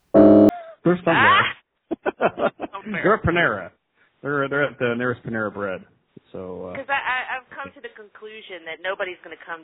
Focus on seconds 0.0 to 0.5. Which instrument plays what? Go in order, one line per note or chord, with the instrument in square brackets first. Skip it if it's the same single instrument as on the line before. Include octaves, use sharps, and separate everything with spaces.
[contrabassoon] G#2 [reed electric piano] G#3 D4 F#4 C#5 E5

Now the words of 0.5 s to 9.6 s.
They're somewhere. they're at Panera. They're they're at the nearest Panera Bread. So uh, Because I, I I've come to the conclusion that nobody's going to come